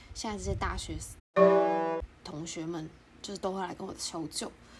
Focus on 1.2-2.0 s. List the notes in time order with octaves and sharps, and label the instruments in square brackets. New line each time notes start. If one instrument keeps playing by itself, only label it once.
[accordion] E3 [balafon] F#3 G4 D5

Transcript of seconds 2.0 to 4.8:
同学们就是都会来跟我求救。